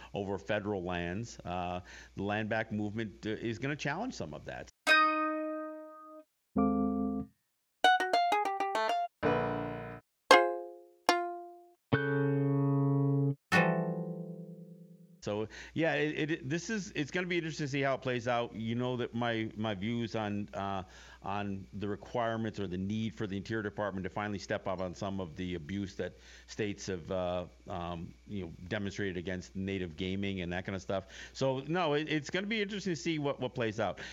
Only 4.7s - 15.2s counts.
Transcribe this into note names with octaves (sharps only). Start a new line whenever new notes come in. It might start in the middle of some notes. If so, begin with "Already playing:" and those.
D#4 D#5 G6
D#2 G#3 C4 A4 F5 D6
F#5
F#4
F5
G#4
G4
G4
A3
F5
A#1 D3 B4
F4 G#4 C5
F4
C#3 A4 F#6 G6
E3 F3 G3 F#4 A4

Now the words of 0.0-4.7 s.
over federal lands. Uh, the land back movement uh, is going to challenge some of that.